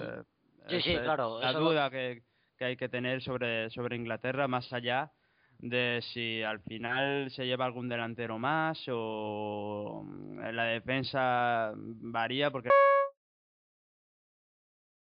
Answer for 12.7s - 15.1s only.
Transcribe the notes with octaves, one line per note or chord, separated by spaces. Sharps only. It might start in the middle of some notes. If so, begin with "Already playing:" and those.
Already playing: C#5